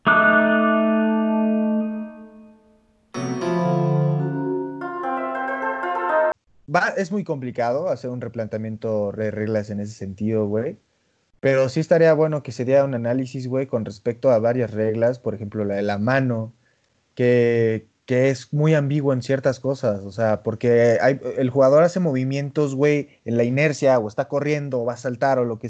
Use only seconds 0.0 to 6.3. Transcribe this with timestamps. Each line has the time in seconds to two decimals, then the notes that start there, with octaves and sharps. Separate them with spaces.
0.07 A3 D#4 D6 F#6
3.15 C3 F#3 A3 B3
3.41 F3 E4 F4
3.58 D3 C5
4.18 C#4 F#4 A#5
4.81 F4
5.03 C4
5.17 E5
5.35 C5
5.48 C5
5.62 A4
5.83 F4
5.95 A4
6.09 D#4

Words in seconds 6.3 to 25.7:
va, es muy complicado hacer un replanteamiento de reglas en ese sentido, güey. Pero sí estaría bueno que se diera un análisis, güey, con respecto a varias reglas, por ejemplo, la de la mano, que, que es muy ambiguo en ciertas cosas, o sea, porque hay, el jugador hace movimientos, güey, en la inercia, o está corriendo, o va a saltar, o lo que